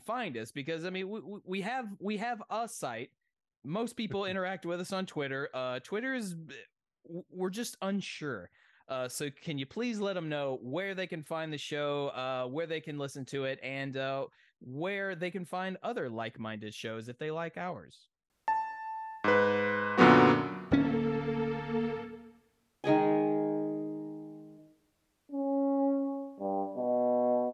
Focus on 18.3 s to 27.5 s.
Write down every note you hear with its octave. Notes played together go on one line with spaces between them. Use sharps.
A5
G#2 B4
F#2 A#2 D3 F#3 B3 F#4
D1 A#3 C#4 A4
D#3 G#3 G#4 G#5
C#4
G2
B2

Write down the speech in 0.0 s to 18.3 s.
find us because I mean we, we- have we have a site. Most people interact with us on Twitter. Uh, Twitter is we're just unsure. Uh, so can you please let them know where they can find the show, uh, where they can listen to it, and uh, where they can find other like-minded shows if they like ours.